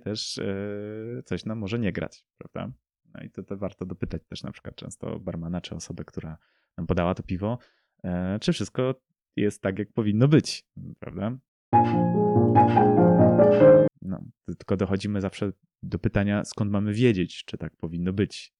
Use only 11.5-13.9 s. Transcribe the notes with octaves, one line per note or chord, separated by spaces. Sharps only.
A#2 G#5
F3
G#3
A#2
A#2 G#5
G#3 G5
F3 F5
A#2 D#5
G#3 D5
D#3 C5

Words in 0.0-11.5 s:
też e, coś nam może nie grać, prawda? No i to, to warto dopytać też na przykład często barmana czy osobę, która nam podała to piwo, e, czy wszystko jest tak, jak powinno być, prawda?